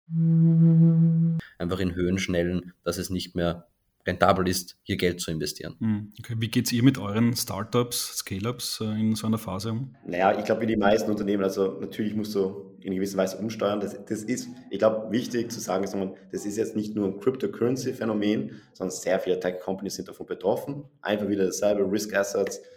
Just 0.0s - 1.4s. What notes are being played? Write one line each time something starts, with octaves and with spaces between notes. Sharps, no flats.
E3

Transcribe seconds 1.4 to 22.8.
einfach in Höhen schnellen, dass es nicht mehr rentabel ist, hier Geld zu investieren. Hm, okay. Wie geht es ihr mit euren Startups, Scale-Ups äh, in so einer Phase um? Naja, ich glaube, wie die meisten Unternehmen, also natürlich musst du in gewisser Weise umsteuern. Das, das ist, ich glaube, wichtig zu sagen, das ist jetzt nicht nur ein Cryptocurrency-Phänomen, sondern sehr viele Tech-Companies sind davon betroffen. Einfach wieder dasselbe, Risk-Assets